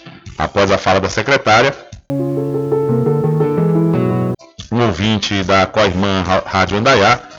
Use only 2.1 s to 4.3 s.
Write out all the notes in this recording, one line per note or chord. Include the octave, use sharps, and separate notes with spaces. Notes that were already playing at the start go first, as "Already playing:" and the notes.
Already playing: C#3 C#4
F4
A4
A4
A4
C3 A#3
D3 A4
D#3 A4
D3 A4
E3 G#3
E4
B2 F#3
B2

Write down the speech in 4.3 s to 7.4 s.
um ouvinte da Coirmã Rádio Andaiá